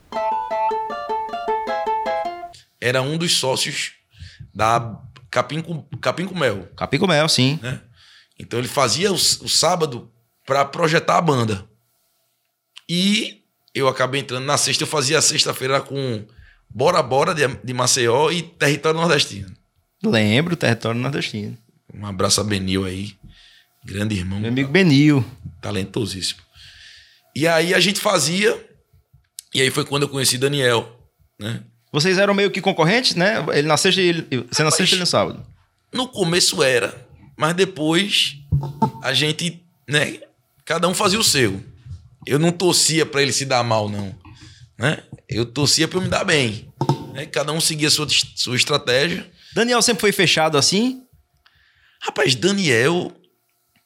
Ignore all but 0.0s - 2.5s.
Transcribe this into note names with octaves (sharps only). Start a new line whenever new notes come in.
E5 A5 C6
B4
E5 A5 C6
A4
D5 F5
A4
D5 F5
A4
C5 E5 G#5
A4
C5 E5 G#5
F4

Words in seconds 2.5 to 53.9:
era um dos sócios da Capim com, Capim com Mel. Capim com Mel, sim. né? Então ele fazia o, o sábado para projetar a banda. E eu acabei entrando na sexta, eu fazia a sexta-feira com Bora Bora de, de Maceió e Território Nordestino. Lembro, território nordestino. Um abraço a Benil aí, grande irmão, Meu amigo Benil. talentosíssimo. E aí a gente fazia, e aí foi quando eu conheci Daniel, né? Vocês eram meio que concorrentes, né? Ele na sexta e ele, você na sexta ele no sábado. No começo era, mas depois a gente, né? Cada um fazia o seu. Eu não torcia pra ele se dar mal, não. Né? Eu torcia pra eu me dar bem. Né? Cada um seguia a sua, sua estratégia. Daniel sempre foi fechado assim? Rapaz, Daniel.